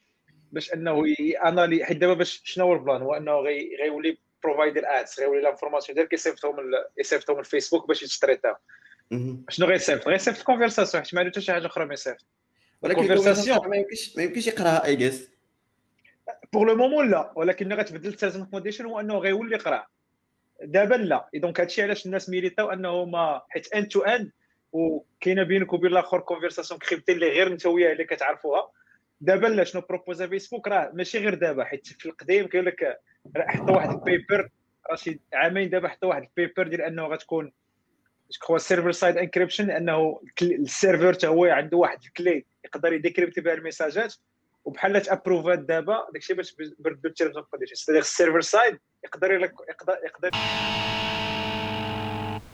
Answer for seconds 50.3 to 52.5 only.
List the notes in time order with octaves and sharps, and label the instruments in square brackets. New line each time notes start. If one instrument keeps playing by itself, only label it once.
[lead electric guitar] G#2 A3